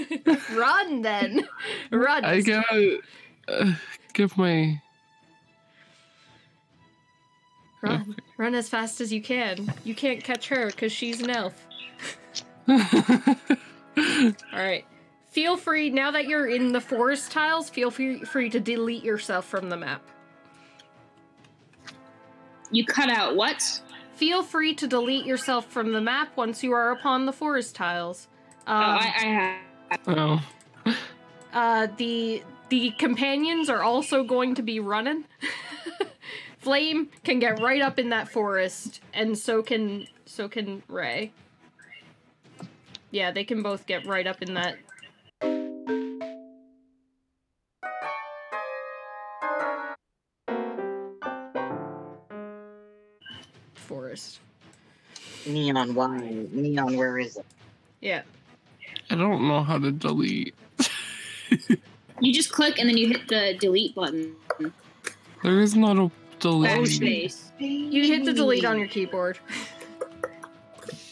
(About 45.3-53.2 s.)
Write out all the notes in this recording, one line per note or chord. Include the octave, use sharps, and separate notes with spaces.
C4 D#4 G4 C5 D#5
C4 A4
E5
D#5 F#5
D5 G5 A5 C#6
C5 D#5 G#5 D6
D4 D#4 C5 G#5
C#4 D4 A#4 E5
A3 A#3 C4 F#4 A#4 B4
G3 C4 G4
C4 G5 A5 D6 F#6
C3 B4 C5 G5 A#5 C#6
A2 D3 F3
G#3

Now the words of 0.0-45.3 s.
Run then, run. I gotta uh, give my. Run. Run as fast as you can. You can't catch her because she's an elf. Alright. Feel free, now that you're in the forest tiles, feel free, free to delete yourself from the map. You cut out what? Feel free to delete yourself from the map once you are upon the forest tiles. oh, Um, I, I have. oh, uh, the the companions are also going to be running. Flame can get right up in that forest, and so can so can Ray. Yeah, they can both get right up in that